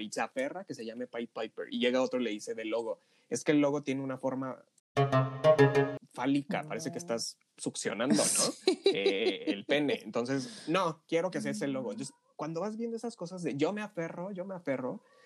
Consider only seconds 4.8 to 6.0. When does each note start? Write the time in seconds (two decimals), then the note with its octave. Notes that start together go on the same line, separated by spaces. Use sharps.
4.97 C#3
5.12 C3
5.44 D#3
5.59 C#3
5.75 C#3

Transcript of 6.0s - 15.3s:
fálica, parece que estás succionando, ¿no? Eh, el pene. Entonces, no, quiero que sea ese logo. Entonces, cuando vas viendo esas cosas de yo me aferro, yo me aferro,